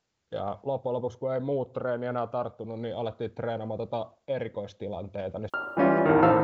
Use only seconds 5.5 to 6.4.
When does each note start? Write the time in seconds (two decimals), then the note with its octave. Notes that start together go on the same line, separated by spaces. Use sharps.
5.54 F6
5.77 E3 G3 C#4 F4
6.05 A1 E2 D#3
6.23 A2 C5 F5 E6